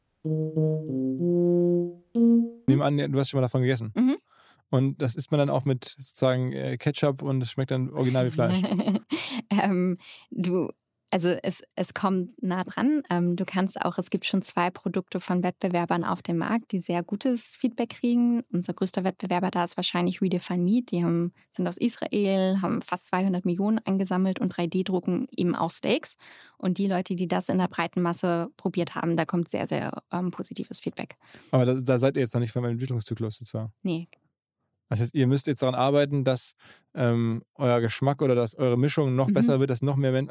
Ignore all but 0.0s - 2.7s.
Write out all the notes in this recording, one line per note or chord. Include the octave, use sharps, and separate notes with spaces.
D#3
D#3
C3
F3
A#3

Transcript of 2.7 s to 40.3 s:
nehme an, du hast schon mal davon gegessen. Mhm. Und das isst man dann auch mit sozusagen äh, Ketchup und es schmeckt dann original wie Fleisch. ähm, du, also es, es kommt nah dran. Ähm, du kannst auch, es gibt schon zwei Produkte von Wettbewerbern auf dem Markt, die sehr gutes Feedback kriegen. Unser größter Wettbewerber da ist wahrscheinlich Redefine Meat. Die haben, sind aus Israel, haben fast 200 Millionen eingesammelt und 3D-drucken eben auch Steaks. Und die Leute, die das in der breiten Masse probiert haben, da kommt sehr, sehr ähm, positives Feedback. Aber da, da seid ihr jetzt noch nicht vom Entwicklungszyklus sozusagen. Nee, Das heißt, ihr müsst jetzt daran arbeiten, dass ähm, euer Geschmack oder dass eure Mischung noch Mhm. besser wird, dass noch mehr Menschen.